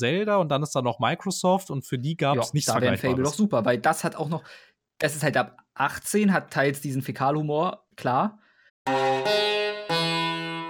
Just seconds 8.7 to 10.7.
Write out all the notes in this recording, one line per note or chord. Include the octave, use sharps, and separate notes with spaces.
C3
G#3
E3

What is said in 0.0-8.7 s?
Zelda und dann ist da noch Microsoft und für die gab es nichts da wäre Fable doch super, weil das hat auch noch, das ist halt ab 18, hat teils diesen Fäkalhumor, klar,